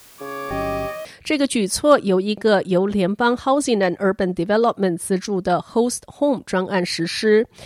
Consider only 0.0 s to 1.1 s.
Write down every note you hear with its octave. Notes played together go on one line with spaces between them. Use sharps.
C#3 C#5 D6
G1 F#3 C#4 G4 D#5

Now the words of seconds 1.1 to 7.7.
这个举措由一个由联邦 Housing and Urban Development 资助的 Host Home 专案实施。